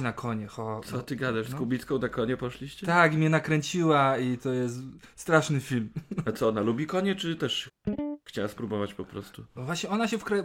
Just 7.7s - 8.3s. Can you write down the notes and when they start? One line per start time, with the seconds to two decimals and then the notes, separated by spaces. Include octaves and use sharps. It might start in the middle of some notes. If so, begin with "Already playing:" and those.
7.87 G#3
7.93 C#4
7.98 D4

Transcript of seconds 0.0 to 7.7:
na konie, chodź. Co ty gadasz? Z No. Kubicką na konie poszliście? Tak, mnie nakręciła i to jest straszny film. A co, ona lubi konie, czy też